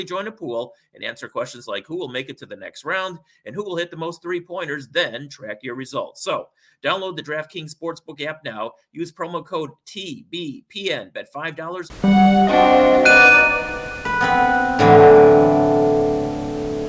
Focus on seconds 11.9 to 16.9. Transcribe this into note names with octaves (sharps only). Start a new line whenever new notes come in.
G3 F#5
C4 D4 F4 F#4 D#5 F#5
D#4 B4 D5 F#6 D#7
B4
B3 C4 B4
A2 D3 E3 F#3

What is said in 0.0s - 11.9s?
join a pool and answer questions like who will make it to the next round and who will hit the most three pointers, then track your results. So, download the DraftKings Sportsbook app now. Use promo code TBPN. Bet $5